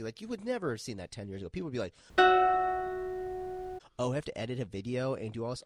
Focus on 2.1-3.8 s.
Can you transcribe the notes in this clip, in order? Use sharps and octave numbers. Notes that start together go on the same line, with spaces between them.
F#4 E5 F#5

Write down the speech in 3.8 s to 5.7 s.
oh, I have to edit a video and do all this.